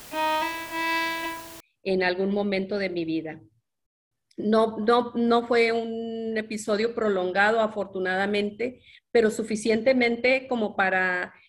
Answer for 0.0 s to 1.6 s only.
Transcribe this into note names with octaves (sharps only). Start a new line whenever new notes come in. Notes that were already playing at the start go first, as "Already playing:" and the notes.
D#4
E4
E4